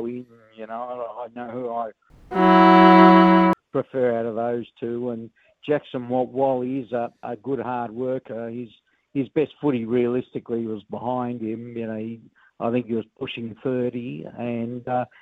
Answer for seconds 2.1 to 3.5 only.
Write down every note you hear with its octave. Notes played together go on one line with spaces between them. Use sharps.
F#3 E4